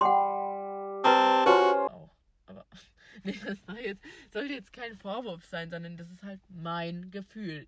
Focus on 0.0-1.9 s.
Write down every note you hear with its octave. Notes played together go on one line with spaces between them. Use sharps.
G3 F#5 C6
C4 B4 A5 A#5 D#6
C#4 F4 F#4 B4 C5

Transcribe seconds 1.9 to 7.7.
auch. Aber nee, das war jetzt, sollte jetzt kein Vorwurf sein, sondern das ist halt mein Gefühl.